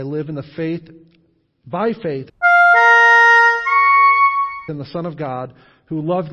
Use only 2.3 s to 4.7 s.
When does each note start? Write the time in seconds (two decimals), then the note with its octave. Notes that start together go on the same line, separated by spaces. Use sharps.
2.43 F5
2.75 A#4
3.67 C#6